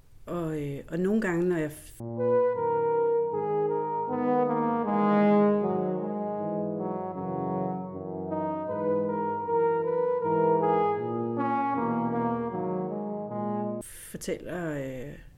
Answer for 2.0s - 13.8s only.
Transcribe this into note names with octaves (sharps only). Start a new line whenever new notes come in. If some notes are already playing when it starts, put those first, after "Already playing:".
Already playing: A#2
B4
F#2 D#3 A#4
G#2 D#3 G#4
A#4
G#2 D#3 B3
A#3
E2 D#3 G#3
G#2 D#3 F#3
G#3
G#2 E3
F#3
F#2 C#3 E3 F#3
F#2 E3
D#4
G#2 E3 B4
A#4
F#2 E3 A#4
B4
G#2 E3 A#4
G#4
A#2
C#4
E2 B2 A#3
A#3
G#2 D#3 F#3
G#3
A#2 G#3